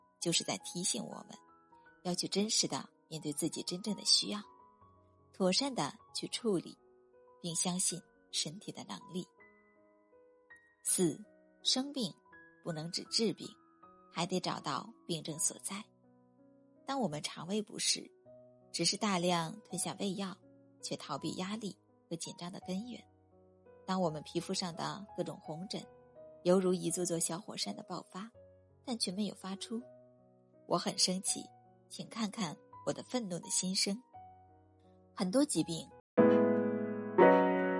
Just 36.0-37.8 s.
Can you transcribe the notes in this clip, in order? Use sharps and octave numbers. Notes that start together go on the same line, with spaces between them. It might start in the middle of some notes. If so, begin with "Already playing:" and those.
A2 G#3 B3 E4 B4
F#3 C#4 F#4 B4 D#5